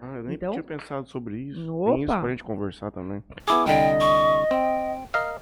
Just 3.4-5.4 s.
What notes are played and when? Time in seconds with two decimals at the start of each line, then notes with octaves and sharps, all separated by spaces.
3.48 B3 E4 G#4 D6
3.66 C2 D3 D#5 G5
4.01 C#6
4.51 C4 G5
5.14 A#4 D#5 F5 F6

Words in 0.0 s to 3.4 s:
Ah, eu nem Então- tinha pensado sobre isso. Opa! Tem isso pra gente conversar também.